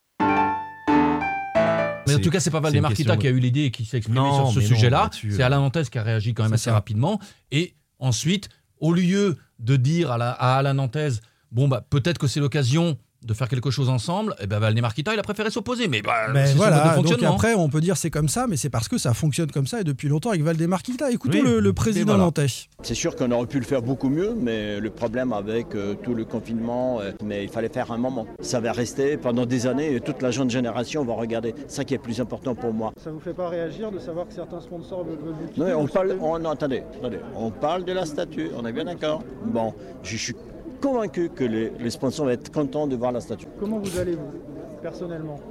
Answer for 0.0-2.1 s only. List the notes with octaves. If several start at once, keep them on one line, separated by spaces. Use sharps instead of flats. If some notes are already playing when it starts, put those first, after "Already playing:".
G2 D3 A5
G5
A5
E2 D3 A5
G5
A2 E3 E5
E5
D5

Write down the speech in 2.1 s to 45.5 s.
mais en tout cas, c'est pas Kita question qui a eu l'idée et qui s'est exprimé Non, sur ce sujet-là. C'est euh. Alain Nantes qui a réagi quand même assez ça. rapidement. Et ensuite, au lieu de dire à, la, à Alain Nantes, bon, bah, peut-être que c'est l'occasion de faire quelque chose ensemble, et ben Valdemar Kita, il a préféré s'opposer. Mais bah, c'est son mode voilà, donc fonctionnement. après on peut dire c'est comme ça, mais c'est parce que ça fonctionne comme ça et depuis longtemps avec Valdemar Kita. Écoutons Oui, le, président voilà. nantais. C'est sûr qu'on aurait pu le faire beaucoup mieux, mais le problème avec euh, tout le confinement, euh, mais il fallait faire un moment. Ça va rester pendant des années et toute la jeune génération va regarder. C'est ça qui est le plus important pour moi. Ça vous fait pas réagir de savoir que certains sponsors veulent veulent vous quitter Non, mais on parle, sentez- on, non, attendez, attendez, on parle de la statue, on est bien d'accord Bon, je suis convaincu que les, les sponsors vont être contents de voir la statue. Comment vous allez, vous, personnellement?